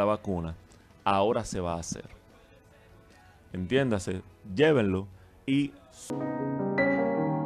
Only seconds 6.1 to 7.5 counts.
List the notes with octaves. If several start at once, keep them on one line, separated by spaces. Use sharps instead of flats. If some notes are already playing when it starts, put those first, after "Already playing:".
Already playing: C#3 B3 D#4
D#4
C#3
G3
C#4 B6
A#3
D#3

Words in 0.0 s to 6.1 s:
la vacuna, ahora se va a hacer. Entiéndase, llévenlo y